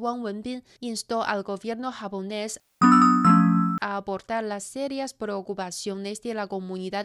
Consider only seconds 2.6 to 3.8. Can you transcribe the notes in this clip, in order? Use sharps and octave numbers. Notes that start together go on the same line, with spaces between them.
F#3 B3 D4 D#6
E6
D#6
F3 A3 C#4 E6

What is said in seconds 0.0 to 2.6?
Wang Wenbin instó al gobierno japonés